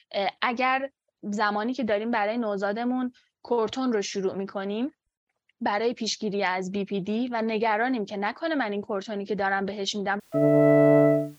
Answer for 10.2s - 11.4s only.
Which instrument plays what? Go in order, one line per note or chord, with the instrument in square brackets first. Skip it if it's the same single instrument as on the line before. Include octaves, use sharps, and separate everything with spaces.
[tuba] D3 [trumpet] E5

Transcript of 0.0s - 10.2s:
اگر زمانی که داریم برای نوزادمون کورتون رو شروع می‌کنیم برای پیشگیری از BPD و نگرانیم که نکنه من این کورتونی که دارم بهش میدم